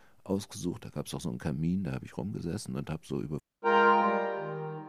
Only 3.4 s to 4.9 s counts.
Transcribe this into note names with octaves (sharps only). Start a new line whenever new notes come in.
G#3 F4 A#4 G5 A#5
G3
D#3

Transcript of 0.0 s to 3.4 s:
ausgesucht. Da gab es auch so einen Kamin, da habe ich rumgesessen und habe so über